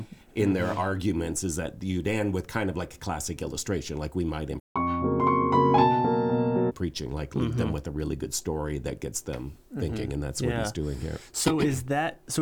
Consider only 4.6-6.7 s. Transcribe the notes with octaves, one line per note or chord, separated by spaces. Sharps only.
F2 C#6
C#3 F#3 A#3
C6
F2 C#6
C#3 F#3 A#3 B5
G#5
B2 A5
F#3 A#3
B2
F#3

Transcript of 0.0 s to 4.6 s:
in their arguments. Is that you'd end with kind of like a classic illustration, like we might in